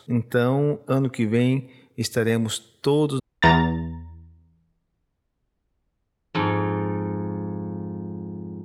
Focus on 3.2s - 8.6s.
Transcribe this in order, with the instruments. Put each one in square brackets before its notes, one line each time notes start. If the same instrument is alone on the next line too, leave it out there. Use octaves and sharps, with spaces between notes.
[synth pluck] E2 A#5 A6
[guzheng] F2 G#2